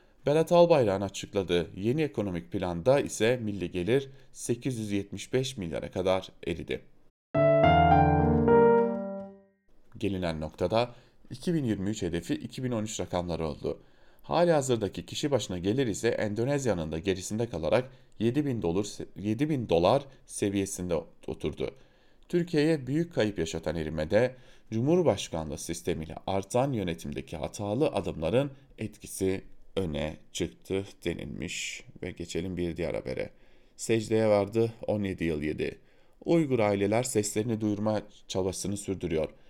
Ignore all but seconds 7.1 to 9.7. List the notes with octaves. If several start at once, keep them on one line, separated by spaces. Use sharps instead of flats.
D3 E5
E2 F5
D3 G5
A#3
G3 A#4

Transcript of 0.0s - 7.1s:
Berat Albayrak'ın açıkladığı yeni ekonomik planda ise milli gelir 875 milyara kadar eridi.